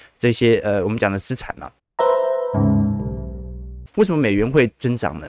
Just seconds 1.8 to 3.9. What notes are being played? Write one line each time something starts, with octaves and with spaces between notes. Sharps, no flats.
B4 C5 E5 A#5
D#2 G#2 C#3
B1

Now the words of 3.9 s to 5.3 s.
为什么美元会增长呢？